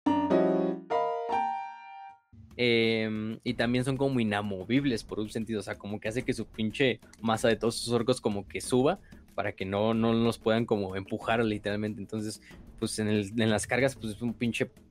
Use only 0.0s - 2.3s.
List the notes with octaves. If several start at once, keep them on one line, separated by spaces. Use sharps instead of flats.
F#2 D4 A#5
F3 G3 C#4 E4 F#4 D#5
A#4 D#5 F5 B5
G5 A5 A#5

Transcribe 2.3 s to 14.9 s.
eh, y también son como inamovibles por un sentido, o sea, como que hace que su pinche masa de todos sus orcos como que suba para que no, no los puedan como empujar literalmente. Entonces, pues en, el- en las cargas, pues es un pinche